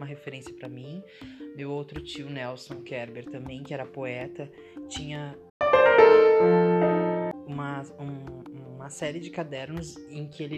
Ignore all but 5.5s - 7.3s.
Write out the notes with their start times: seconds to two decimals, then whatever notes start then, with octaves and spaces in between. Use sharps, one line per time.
5.61 D5
5.73 C5
5.86 A#4
5.98 D#4 A4
6.40 F3
6.82 D#4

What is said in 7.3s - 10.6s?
uma, um, uma série de cadernos em que ele